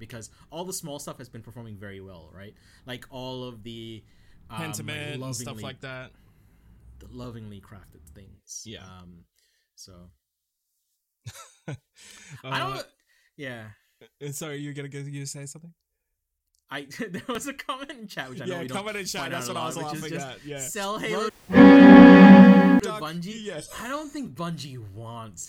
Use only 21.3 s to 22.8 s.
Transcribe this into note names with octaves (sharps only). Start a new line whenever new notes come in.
F#3 G3 B3 C#4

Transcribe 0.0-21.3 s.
because all the small stuff has been performing very well, right? Like all of the um, Pentiment and stuff like that. the lovingly crafted things. Yeah. Um, so Uh, I don't. Yeah. Sorry, you're gonna you say something? I there was a comment in chat which I know Yeah, we don't comment in chat, that's what I was lot, laughing at, yeah. Sell Halo